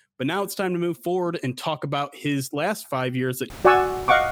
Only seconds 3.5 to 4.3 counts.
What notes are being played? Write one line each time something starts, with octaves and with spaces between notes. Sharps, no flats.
F#4 D5 F#5 G#5 C#6 E6
D#5 F5 F#5 C#6 D6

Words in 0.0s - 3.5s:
But now it's time to move forward and talk about his last five years that